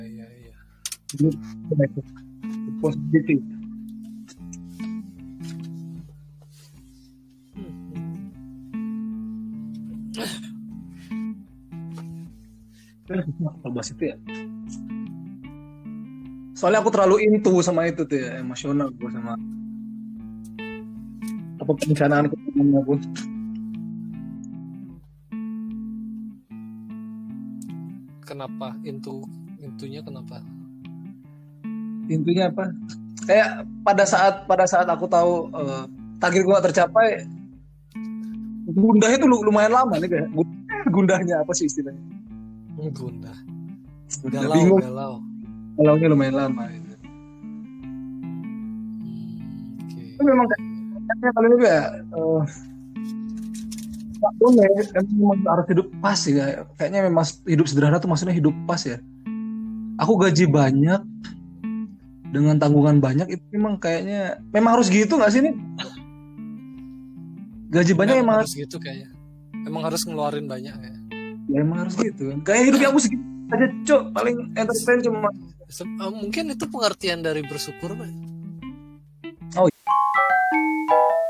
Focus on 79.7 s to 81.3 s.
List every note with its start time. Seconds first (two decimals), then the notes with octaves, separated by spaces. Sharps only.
79.87 G#5 C6 C#6
80.14 C#5 G5 D6 E6 B6
80.30 F#5 G6
80.52 D#4 A5 C#7
80.88 B4 D#5 G5 G#5 B5
81.10 E5